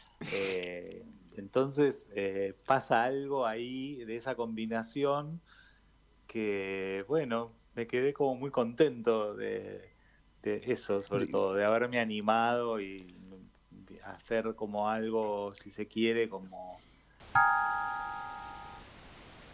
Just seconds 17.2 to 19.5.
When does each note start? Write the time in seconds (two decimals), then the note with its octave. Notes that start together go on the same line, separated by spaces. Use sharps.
17.35 G5 G#5 A#5 D#6 F6 G#6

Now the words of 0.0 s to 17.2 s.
Eh, entonces eh, pasa algo ahí de esa combinación que, bueno, me quedé como muy contento de, eso, sobre todo, de haberme animado y hacer como algo, si se quiere, como...